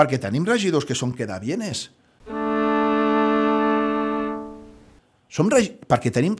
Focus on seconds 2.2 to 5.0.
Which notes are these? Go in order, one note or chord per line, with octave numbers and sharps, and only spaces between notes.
A3 D4